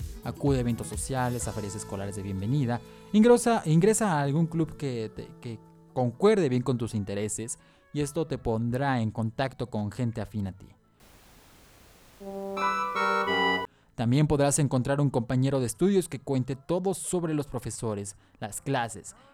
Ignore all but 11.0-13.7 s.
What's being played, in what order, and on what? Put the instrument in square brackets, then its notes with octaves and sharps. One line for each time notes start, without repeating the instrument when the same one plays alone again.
[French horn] G3
[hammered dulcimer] B4 D6 [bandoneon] E6
[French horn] G3 [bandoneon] A#4 C#6 E6
[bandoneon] F#2 B5 [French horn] G4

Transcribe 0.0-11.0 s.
Acude a eventos sociales, a ferias escolares de bienvenida, ingresa, ingresa a algún club que, que concuerde bien con tus intereses y esto te pondrá en contacto con gente afín a ti.